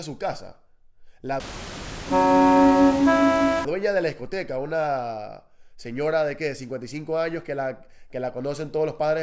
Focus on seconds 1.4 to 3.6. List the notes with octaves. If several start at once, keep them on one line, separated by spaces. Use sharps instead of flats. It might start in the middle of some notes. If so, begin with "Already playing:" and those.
F#3 C#4
E4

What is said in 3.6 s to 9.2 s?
dueña de la discoteca, una señora de qué, 55 años, que la, que la conocen todos los padres